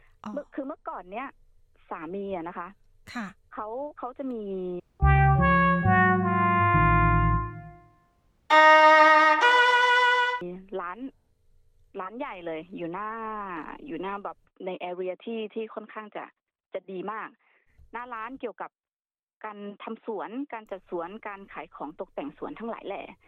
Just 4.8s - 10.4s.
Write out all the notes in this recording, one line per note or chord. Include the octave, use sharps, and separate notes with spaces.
C#2 G4
F3 C#5
G#2 F#3 F#4
F4
A1 D#3
D#4
B4